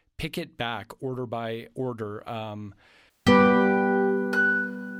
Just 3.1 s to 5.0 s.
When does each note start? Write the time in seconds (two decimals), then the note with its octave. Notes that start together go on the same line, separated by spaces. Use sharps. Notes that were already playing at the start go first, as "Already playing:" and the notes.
3.27 G3 B3 G4 B4
4.33 F#6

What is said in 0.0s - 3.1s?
pick it back order by order. Um,